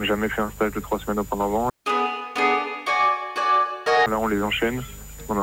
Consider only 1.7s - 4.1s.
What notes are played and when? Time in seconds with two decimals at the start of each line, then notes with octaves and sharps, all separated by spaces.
1.86 B3 D4 G#4
2.36 B3 D4 G#4
2.86 F#4 D5 G#5
3.36 F#4 D5 G#5
3.86 F#4 A#4 D#5 G#5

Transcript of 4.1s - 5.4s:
Là, on les enchaîne. On a